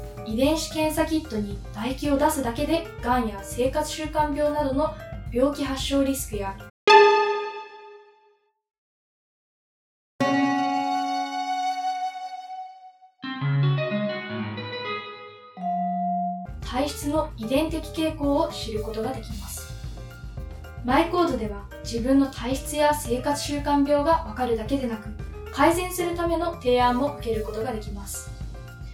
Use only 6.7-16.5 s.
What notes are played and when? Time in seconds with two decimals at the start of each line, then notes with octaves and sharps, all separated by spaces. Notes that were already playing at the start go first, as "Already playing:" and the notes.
6.87 G#4 A5
10.20 C#4 F#5
13.24 C4
13.41 C#3
13.63 F#4
13.78 D#5
13.91 G#3
14.09 F#4
14.30 A2
14.43 G#2
14.57 B4
14.73 B4
14.85 G#4
15.57 F#3 F5